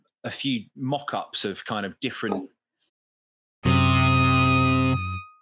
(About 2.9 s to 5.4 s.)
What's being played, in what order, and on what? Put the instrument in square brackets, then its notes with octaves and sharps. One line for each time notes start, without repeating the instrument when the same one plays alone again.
[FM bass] F#2 [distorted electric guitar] C3 [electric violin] D#6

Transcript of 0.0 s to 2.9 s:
a few mock-ups of kind of different